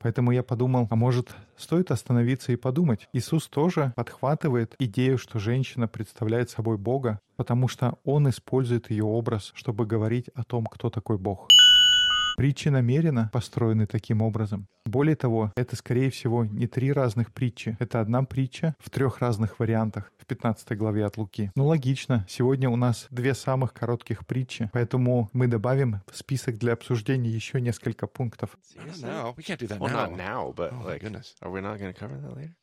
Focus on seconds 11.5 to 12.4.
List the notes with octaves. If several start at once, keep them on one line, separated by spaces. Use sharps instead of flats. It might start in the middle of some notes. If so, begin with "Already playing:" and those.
Already playing: F#7
F#6
F#6
F#6
D#6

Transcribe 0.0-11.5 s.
Поэтому я подумал, а может, стоит остановиться и подумать. Иисус тоже подхватывает идею, что женщина представляет собой Бога, потому что он использует ее образ, чтобы говорить о том, кто такой Бог.